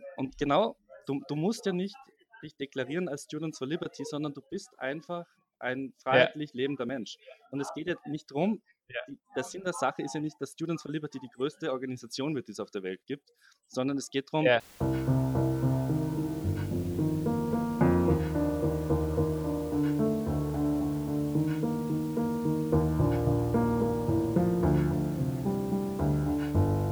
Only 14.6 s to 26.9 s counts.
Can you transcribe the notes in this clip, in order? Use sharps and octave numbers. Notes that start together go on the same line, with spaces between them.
C2
C3
C2
C3
D#3
D#3
G1
F2
D#3
A#3
A#3
F2
D#2
D4
D#2
D#2
D#2
D4
D3
A3
D2
D3
D3
D3
D#3
A#3
D#3
A#3
D#3
D#2
A#1
A#1
A#3
A#3
A2
F3
D2
D2
C3
G3
G3
D2
D3
G1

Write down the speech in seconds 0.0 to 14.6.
und genau, du, du musst ja nicht dich deklarieren als Students for Liberty, sondern du bist einfach ein freiheitlich ja. lebender Mensch. Und es geht ja nicht darum, ja. der Sinn der Sache ist ja nicht, dass Students for Liberty die größte Organisation wird, die es auf der Welt gibt, sondern es geht darum, ja.